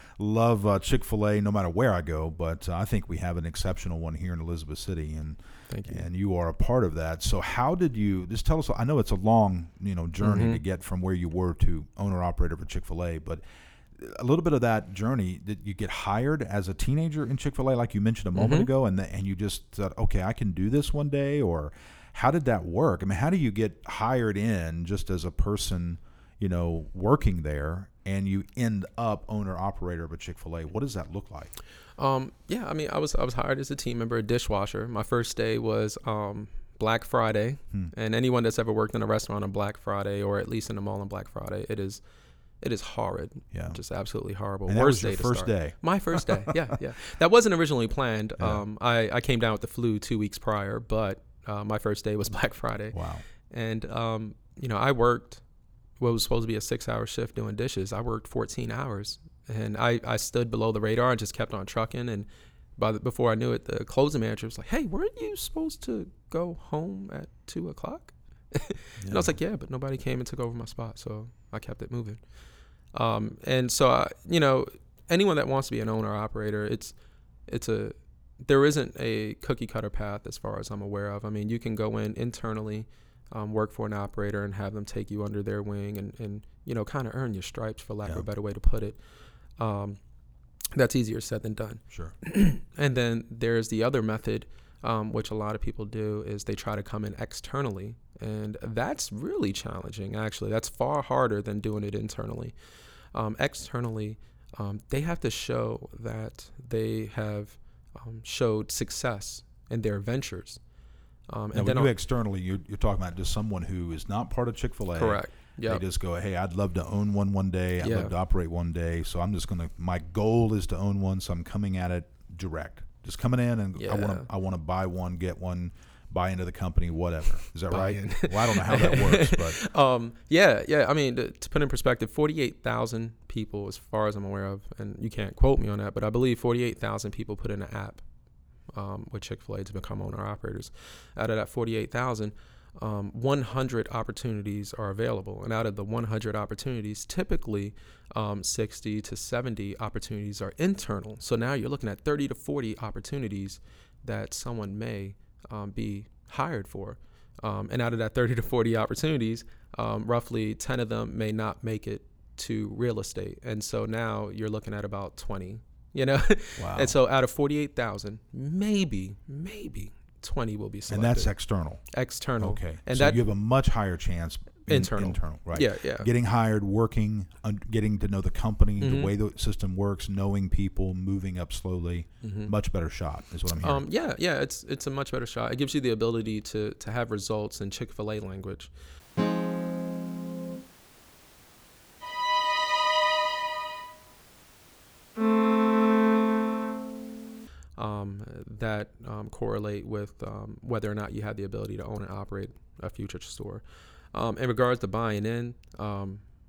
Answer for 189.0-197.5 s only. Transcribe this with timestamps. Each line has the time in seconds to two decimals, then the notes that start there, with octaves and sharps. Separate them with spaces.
189.17 F3 G#3 C4 D#4
192.04 D#5 B5
195.18 A3 C4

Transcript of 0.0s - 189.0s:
love uh, Chick Fil A no matter where I go. But uh, I think we have an exceptional one here in Elizabeth City, and Thank you. and you are a part of that. So how did you just tell us? I know it's a long you know journey Mhm. to get from where you were to owner operator for Chick Fil A, but a little bit of that journey did you get hired as a teenager in chick-fil-a like you mentioned a moment Mhm. ago and, th- and you just thought okay i can do this one day or how did that work i mean how do you get hired in just as a person you know working there and you end up owner operator of a chick-fil-a what does that look like Um, yeah, I mean, I was I was hired as a team member, a dishwasher. My first day was um, Black Friday, Hmm. and anyone that's ever worked in a restaurant on Black Friday or at least in a mall on Black Friday, it is it is horrid, yeah just absolutely horrible. and Worst day first day My first day, yeah, yeah. That wasn't originally planned. Yeah. Um, I I came down with the flu two weeks prior, but uh, my first day was Black Friday, wow and um, you know, I worked what was supposed to be a six-hour shift doing dishes. I worked 14 hours, and I, I stood below the radar and just kept on trucking. And by the, before I knew it, the closing manager was like, "Hey, weren't you supposed to go home at two o'clock?" And I was like, "Yeah, but nobody came and took over my spot, so I kept it moving." Um, and so, I, you know, anyone that wants to be an owner operator, it's it's a there isn't a cookie cutter path as far as I'm aware of. I mean, you can go in internally, um, work for an operator, and have them take you under their wing, and and you know, kind of earn your stripes, for lack of a better way to put it. Um, that's easier said than done. sure And then there's the other method, um, which a lot of people do, is they try to come in externally. And that's really challenging, actually. That's far harder than doing it internally. Um, externally, um, they have to show that they have um, showed success in their ventures. Um, now and when then you externally you're, you're talking about just someone who is not part of chick-fil-a correct. They just go, hey, I'd love to own one one day. I'd Yeah. love to operate one day. So I'm just gonna. My goal is to own one. So I'm coming at it direct. Just coming in and I want to. I want to buy one, get one, buy into the company, whatever. Is that right? well, I don't know how that works, but Um, yeah, yeah. I mean, to, to put in perspective, 48,000 people, as far as I'm aware of, and you can't quote me on that, but I believe 48,000 people put in an app um, with Chick fil A to become owner operators. Out of that 48,000, um, 100 opportunities are available. And out of the 100 opportunities, typically um, 60 to 70 opportunities are internal. So now you're looking at 30 to 40 opportunities that someone may um, be hired for. Um, and out of that 30 to 40 opportunities, um, roughly 10 of them may not make it to real estate. And so now you're looking at about 20, you know? wow. and so out of 48,000, maybe, maybe 20 will be and that's external. external. Okay. And so that, you have a much higher chance. in- Internal. Internal. Right. yeah, yeah. Getting hired, working, un- getting to know the company, Mhm. the way the system works, knowing people, moving up slowly. Mhm. Much better shot is what I'm hearing. Um, yeah, yeah, it's it's a much better shot. It gives you the ability to to have results in Chick Fil A language